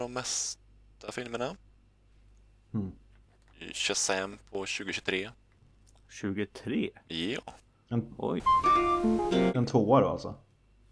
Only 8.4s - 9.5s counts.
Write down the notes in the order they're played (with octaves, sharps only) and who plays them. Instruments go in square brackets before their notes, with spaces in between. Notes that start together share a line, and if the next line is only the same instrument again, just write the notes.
[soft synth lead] C6
[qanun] D#4 F#4 [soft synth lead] D6
[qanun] F4
[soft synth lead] A3
G#4
[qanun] C3 A#3 C4 [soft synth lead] F#3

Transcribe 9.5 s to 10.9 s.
en tvåa då alltså?